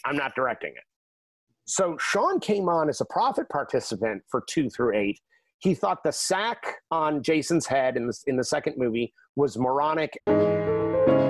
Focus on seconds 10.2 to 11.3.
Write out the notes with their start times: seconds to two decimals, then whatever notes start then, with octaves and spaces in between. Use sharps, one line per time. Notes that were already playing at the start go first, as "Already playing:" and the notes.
10.27 G#2 E3 G#3 G#4
10.67 A4
10.80 A4
10.93 C5
11.06 C#3 G#3 C#4 E4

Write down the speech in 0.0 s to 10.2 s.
I'm not directing it. So Sean came on as a profit participant for two through eight he thought the sack on Jason's head in the, in the second movie was moronic